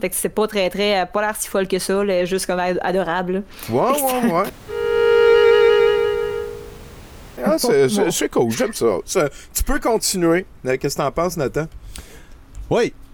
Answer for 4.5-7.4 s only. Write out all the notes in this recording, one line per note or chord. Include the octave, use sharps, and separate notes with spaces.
G#4 A#4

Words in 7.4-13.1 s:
Ah, c'est- c'est c'est cool, j'aime ça. Ça, Tu peux continuer. Euh, Qu'est-ce que t'en penses, Nathan? Oui.